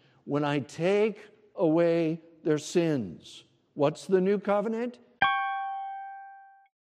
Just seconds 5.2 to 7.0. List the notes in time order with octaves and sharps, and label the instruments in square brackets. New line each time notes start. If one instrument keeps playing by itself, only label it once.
[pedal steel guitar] G5 C#6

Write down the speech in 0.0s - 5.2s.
when I take away their sins. What's the new covenant?